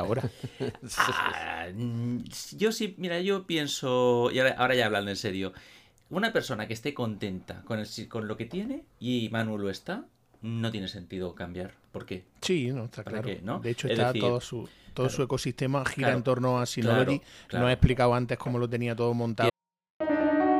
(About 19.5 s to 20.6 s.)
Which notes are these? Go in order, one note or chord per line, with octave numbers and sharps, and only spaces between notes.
D#4
D4
D#4
F#4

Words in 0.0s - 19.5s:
hora. Ah, yo sí, mira, yo pienso, y ahora ya hablando en serio, una persona que esté contenta con, el, con lo que tiene y Manu lo está, no tiene sentido cambiar. ¿Por qué? Sí, no, está claro. De hecho, está todo su todo su ecosistema gira en torno a Synology. no he explicado antes cómo lo tenía todo montado.